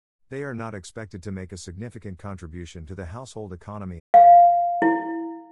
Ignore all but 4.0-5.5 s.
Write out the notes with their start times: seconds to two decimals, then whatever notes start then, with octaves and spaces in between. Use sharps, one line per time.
4.14 F5
4.82 E4